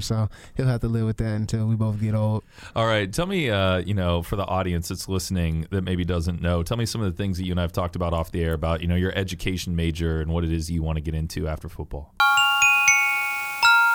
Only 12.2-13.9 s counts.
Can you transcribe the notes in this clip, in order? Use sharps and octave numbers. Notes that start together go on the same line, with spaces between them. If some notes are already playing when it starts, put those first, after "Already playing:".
Already playing: G#5 C#6 F6
F7
D#7
C#7
A#5 F6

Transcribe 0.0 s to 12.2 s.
So he'll have to live with that until we both get old. All right, tell me, uh, you know, for the audience that's listening that maybe doesn't know, tell me some of the things that you and I've talked about off the air about you know your education major and what it is you want to get into after football.